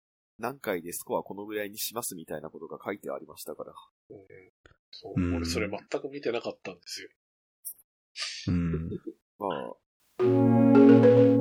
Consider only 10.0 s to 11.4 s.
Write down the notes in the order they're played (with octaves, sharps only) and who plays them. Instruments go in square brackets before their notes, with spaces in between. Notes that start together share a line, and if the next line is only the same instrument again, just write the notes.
[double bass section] A#2 A#3 C#4 [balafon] F#4
[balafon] G#4
A#4
B4
B4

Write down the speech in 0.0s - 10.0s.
何回でスコアこのぐらいにしますみたいなことが書いてありましたから。そううん俺それ全く見てなかったんですよ。うん。まあ、